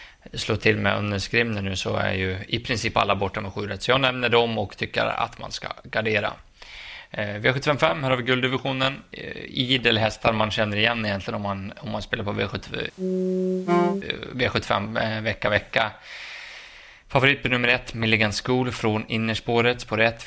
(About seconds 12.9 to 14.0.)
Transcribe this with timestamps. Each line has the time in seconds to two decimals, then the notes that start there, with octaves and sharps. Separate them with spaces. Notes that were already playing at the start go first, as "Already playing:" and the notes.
12.99 F#3
13.67 F3 G3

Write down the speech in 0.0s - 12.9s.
slå till med Önnes Grimner nu så är ju i princip alla borta med 7 rätt. Så jag nämner dem och tycker att man ska gardera. Eh, V755, här har vi gulddivisionen. Eh, Idel hästar man känner igen egentligen om man, om man spelar på V7,